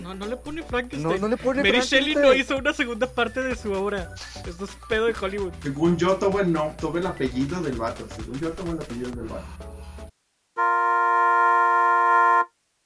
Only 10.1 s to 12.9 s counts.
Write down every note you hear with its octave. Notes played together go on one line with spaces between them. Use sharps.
F4 A#4